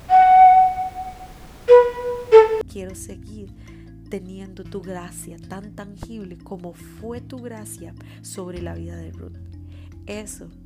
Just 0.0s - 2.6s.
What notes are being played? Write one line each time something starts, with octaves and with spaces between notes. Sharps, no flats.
F#5
B4
A4